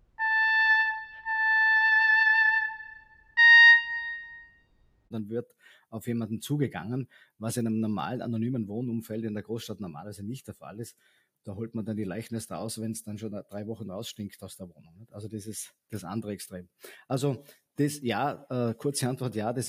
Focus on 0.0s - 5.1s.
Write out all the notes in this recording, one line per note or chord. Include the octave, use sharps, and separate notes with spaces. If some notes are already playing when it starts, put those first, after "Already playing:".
A5
A5
A#5